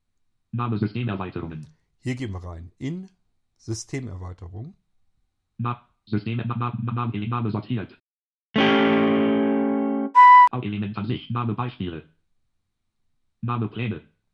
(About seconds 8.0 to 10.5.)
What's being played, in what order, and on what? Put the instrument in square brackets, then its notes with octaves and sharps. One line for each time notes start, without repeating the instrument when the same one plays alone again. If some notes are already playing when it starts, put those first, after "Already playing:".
[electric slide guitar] A3 C#4 G4
[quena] B5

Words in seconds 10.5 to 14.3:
Auch Element an sich. Name, Beispiele. Name, Pläne.